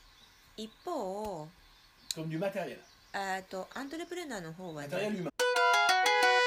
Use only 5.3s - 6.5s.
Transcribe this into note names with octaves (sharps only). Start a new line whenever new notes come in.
B4
B4 F5
G#4
F#4
G#4 B4
F#4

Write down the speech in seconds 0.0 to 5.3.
一方 comme du matériel, あとアントレプレナーの方は、matériel ね、humain.